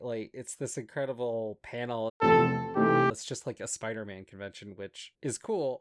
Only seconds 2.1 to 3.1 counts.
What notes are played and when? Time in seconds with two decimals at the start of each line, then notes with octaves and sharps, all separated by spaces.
2.21 E2 C3 F3 A3 C4 A4
2.75 C3 E3 A3 C4 D#4 G4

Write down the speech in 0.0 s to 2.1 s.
Like, it's this incredible panel.